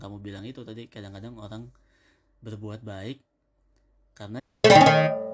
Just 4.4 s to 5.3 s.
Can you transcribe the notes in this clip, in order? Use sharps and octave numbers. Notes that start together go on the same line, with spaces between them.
A3
G3
D#3
C#4
D#3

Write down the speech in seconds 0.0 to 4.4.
kamu bilang itu tadi kadang-kadang orang berbuat baik karena